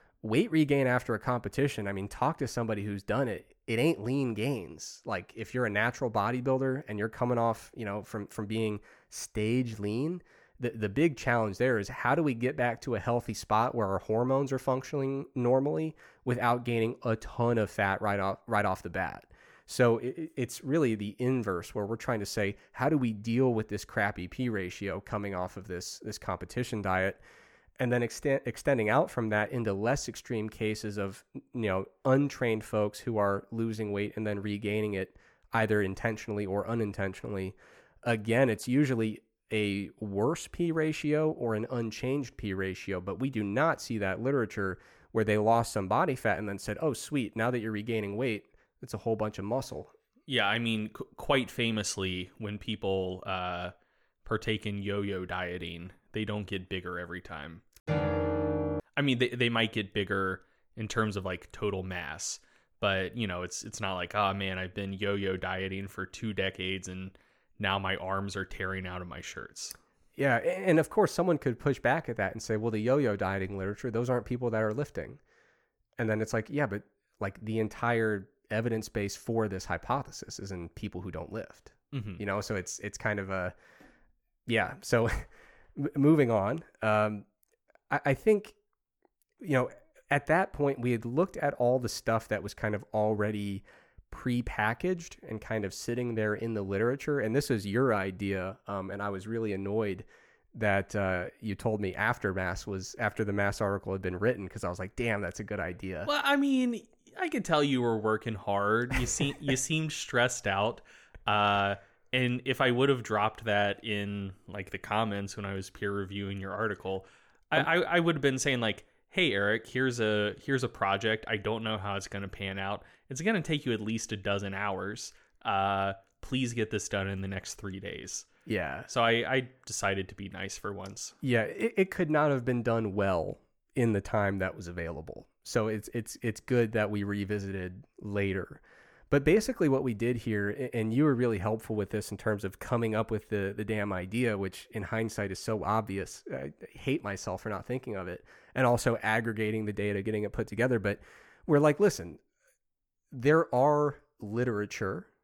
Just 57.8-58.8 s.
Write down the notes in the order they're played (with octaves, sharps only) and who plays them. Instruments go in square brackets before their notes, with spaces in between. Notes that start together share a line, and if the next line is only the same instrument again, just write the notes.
[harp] F2 D#3 G#3 B3 D4 D5 F5